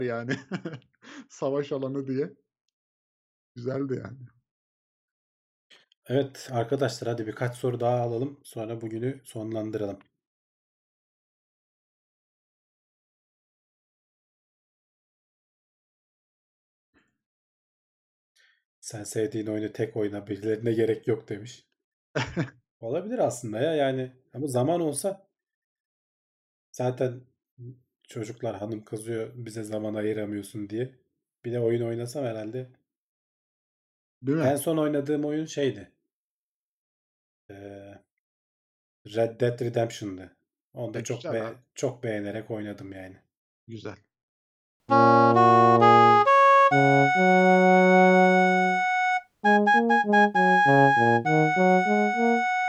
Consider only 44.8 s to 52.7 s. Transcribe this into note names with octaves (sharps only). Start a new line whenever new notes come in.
A#2 C#4
F#4
G#4
C#5
C#3 F#5
F#3
G#3 G#5
G#5
A#3
G#5
G#3
G#5
F#3 G#5
C#3
A#2
D#3 F#5
F#3
G#3
A#3